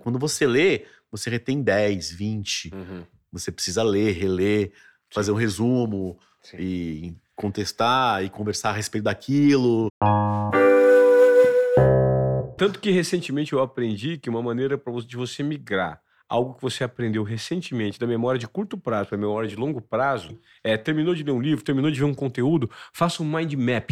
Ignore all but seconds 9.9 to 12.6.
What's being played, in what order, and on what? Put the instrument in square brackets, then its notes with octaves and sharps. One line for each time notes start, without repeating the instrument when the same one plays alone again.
[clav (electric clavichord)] G#2 G#5
[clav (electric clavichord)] A#3 D4 G4 [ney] B4
[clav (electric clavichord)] C2